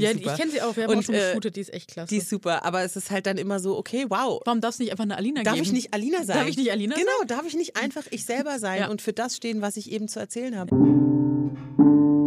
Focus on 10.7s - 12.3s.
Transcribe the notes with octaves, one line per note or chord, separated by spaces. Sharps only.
C3
D3
C3
D3